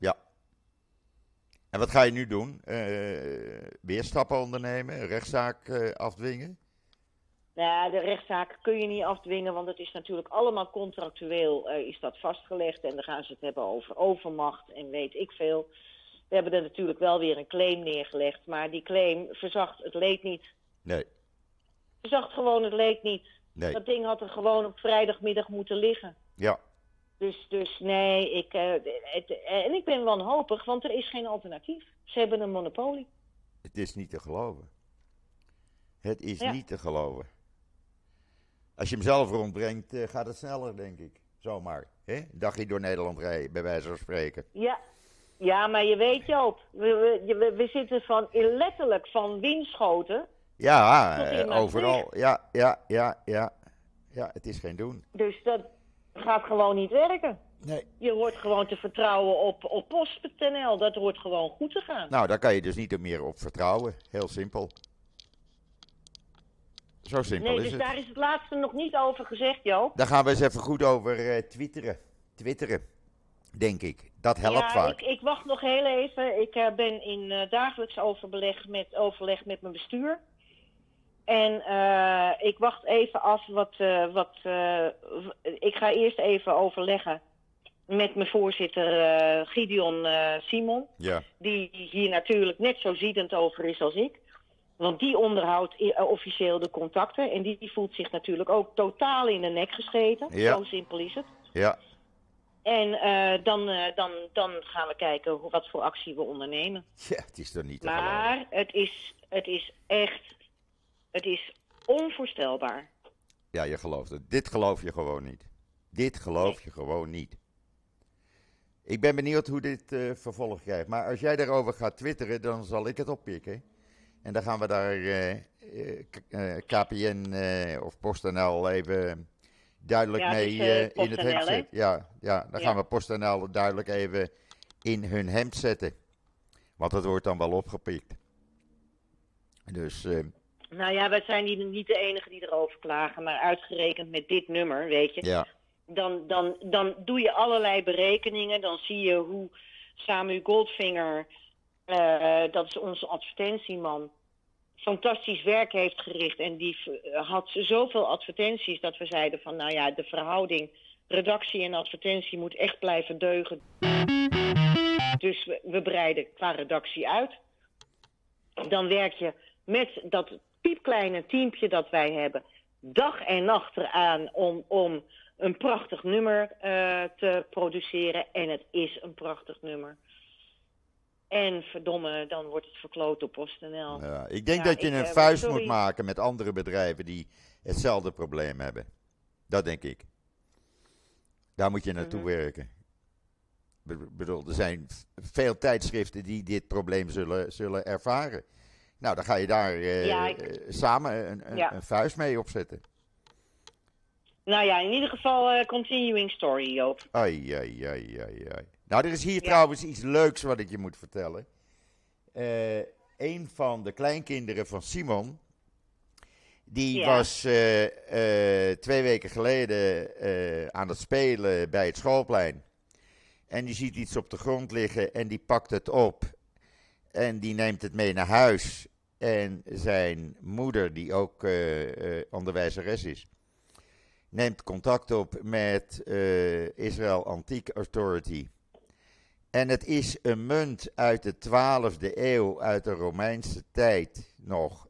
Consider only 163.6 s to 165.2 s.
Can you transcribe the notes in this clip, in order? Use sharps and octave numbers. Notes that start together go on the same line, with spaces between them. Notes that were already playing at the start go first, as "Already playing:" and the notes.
E3 F#4
C#4
E2 F#4
D#3
E4
C3 G5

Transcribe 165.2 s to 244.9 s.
Dus we, we breiden qua redactie uit. Dan werk je met dat piepkleine teampje dat wij hebben, dag en nacht eraan om, om een prachtig nummer eh, te produceren. En het is een prachtig nummer. En verdomme, dan wordt het verkloot door PostNL. Ja, ik denk Ja, dat je ik, een eh, vuist sorry. moet maken met andere bedrijven die hetzelfde probleem hebben. Dat denk ik. Daar moet je naartoe Mhm. werken. Be- bedoel, er zijn veel tijdschriften die dit probleem zullen, zullen ervaren. Nou, dan ga je daar eh, Ja, ik- eh, samen een, een, Ja. een vuist mee opzetten. Nou ja, in ieder geval eh, continuing story, Joop. Ai, ai, ai, ai, ai. Nou, er is hier Ja. trouwens iets leuks wat ik je moet vertellen. Eh een van de kleinkinderen van Simon, die was twee weken geleden aan het spelen bij het schoolplein. En die ziet iets op de grond liggen en die pakt het op. En die neemt het mee naar huis. En zijn moeder, die ook eh, eh, onderwijzeres is, neemt contact op met eh Israel Antique Authority. En het is een munt uit de 12e eeuw, uit de Romeinse tijd nog.